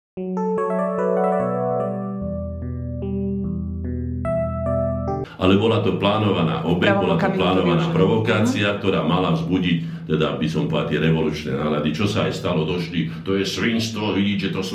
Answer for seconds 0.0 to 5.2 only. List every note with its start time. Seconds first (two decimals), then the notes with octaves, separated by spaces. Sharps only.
0.17 F#3
0.37 A4
0.57 F#3 C#5
0.70 E5
0.79 D5
0.98 F#3 B4
1.17 F#5
1.24 E5
1.32 D5
1.40 B2 C#5
1.80 G3 D5
2.21 E2
2.62 B2
3.02 G3
3.44 E2
3.85 B2
4.25 E2 E5
4.66 B2 D5
5.08 D3 G4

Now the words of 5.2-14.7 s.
Ale bola to plánovaná obe, bola to plánovaná provokácia, ktorá mala vzbudiť teda by som povedal tie revolučné nálady, čo sa aj stalo, došli, to je svinstvo, vidíte, to sú